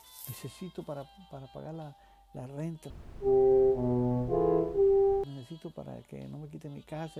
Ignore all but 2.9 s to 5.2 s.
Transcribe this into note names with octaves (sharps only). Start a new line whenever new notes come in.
C3 G4
B2
E3 E4 F4 G#4 A4
G4